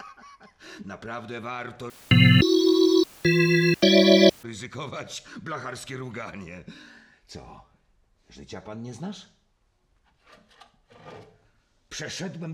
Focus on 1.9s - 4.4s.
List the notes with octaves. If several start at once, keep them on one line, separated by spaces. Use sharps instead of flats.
A2 C3 F3 B3
E4 F#4
E3 F4
G3 E4 F#4 C#5 D5 E5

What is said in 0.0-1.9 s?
Naprawdę warto